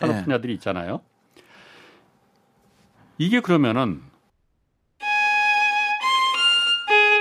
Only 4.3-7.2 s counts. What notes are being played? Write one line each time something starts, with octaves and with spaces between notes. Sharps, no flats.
G#5
C6
F6
G#4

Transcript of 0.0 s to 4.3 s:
산업 네. 분야들이 있잖아요. 이게 그러면은